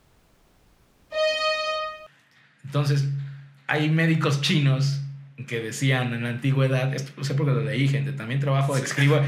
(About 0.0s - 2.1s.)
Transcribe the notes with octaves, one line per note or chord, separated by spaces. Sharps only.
D#5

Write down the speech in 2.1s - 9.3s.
Entonces, hay médicos chinos que decían en la antigüedad, esto lo sé porque lo leí, gente, también trabajo, escribo,